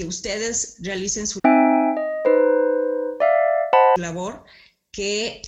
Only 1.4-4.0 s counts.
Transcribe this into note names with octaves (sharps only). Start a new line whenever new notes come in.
C4 D#4 E5 G5 G#5 D7
D#5
D#4 B4 C5
D5 E5 F5
C5 D#5 F#5 A5 B5